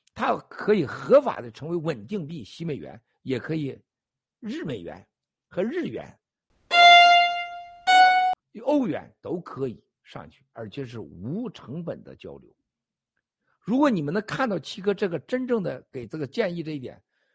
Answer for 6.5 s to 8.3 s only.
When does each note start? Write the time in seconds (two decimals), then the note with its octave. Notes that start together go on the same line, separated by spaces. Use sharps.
6.71 F5
7.87 F#5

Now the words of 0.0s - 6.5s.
它可以合法的成为稳定币，西美元也可以，日美元和日元、